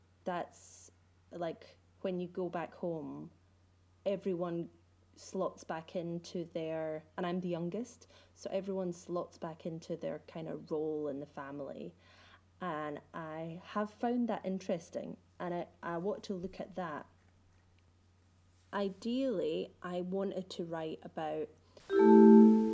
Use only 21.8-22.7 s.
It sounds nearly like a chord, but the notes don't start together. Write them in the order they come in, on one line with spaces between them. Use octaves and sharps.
G4 E4 A4 A3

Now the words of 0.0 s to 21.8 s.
that's like when you go back home, everyone slots back into their and I'm the youngest, so everyone slots back into their kind of role in the family. And I have found that interesting and I, I want to look at that. Ideally, I wanted to write about